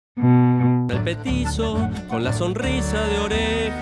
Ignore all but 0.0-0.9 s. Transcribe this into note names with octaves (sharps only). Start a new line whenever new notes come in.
B2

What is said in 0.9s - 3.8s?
el petizo, con la sonrisa de oreja